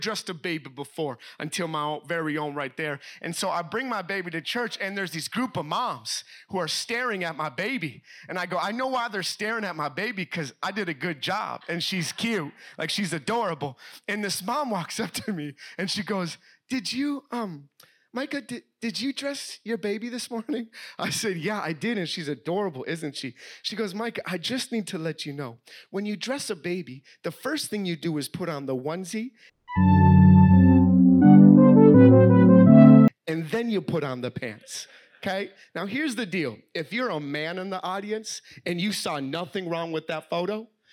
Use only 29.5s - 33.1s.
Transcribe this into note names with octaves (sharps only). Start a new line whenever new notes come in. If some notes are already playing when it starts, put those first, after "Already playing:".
B5
F#2 D3 F#3 A5
F#2 F#3 C4
D3 G3 B3 D4 F#5
C5
A4
A2 F#3 C4 B4
C5
B4
C5
D3 A3 C4 E5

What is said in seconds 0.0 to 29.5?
dressed a baby before until my very own right there. And so I bring my baby to church, and there's these group of moms who are staring at my baby. And I go, I know why they're staring at my baby because I did a good job and she's cute. Like she's adorable. And this mom walks up to me and she goes, Did you, um, Micah, did, did you dress your baby this morning? I said, Yeah, I did. And she's adorable, isn't she? She goes, Micah, I just need to let you know when you dress a baby, the first thing you do is put on the onesie